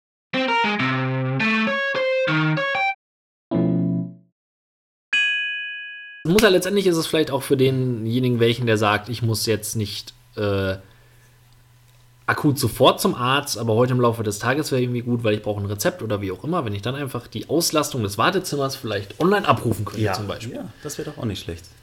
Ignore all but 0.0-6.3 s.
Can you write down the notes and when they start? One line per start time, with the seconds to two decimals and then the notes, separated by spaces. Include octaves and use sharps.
0.34 C4
0.48 A#4
0.64 G#3
0.80 C3
1.40 A3
1.67 C#5
1.95 C5
2.28 D#3
2.57 C#5
2.75 G5
3.51 B2 F3 A3 B3 C#4 E4
5.13 G#6 D#7 F#7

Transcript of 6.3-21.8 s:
muss ja letztendlich ist es vielleicht auch für denjenigen welchen, der sagt, ich muss jetzt nicht äh, akut sofort zum Arzt, aber heute im Laufe des Tages wäre irgendwie gut, weil ich brauche ein Rezept oder wie auch immer, wenn ich dann einfach die Auslastung des Wartezimmers vielleicht online abrufen könnte zum Beispiel. Ja, das wäre doch auch nicht schlecht.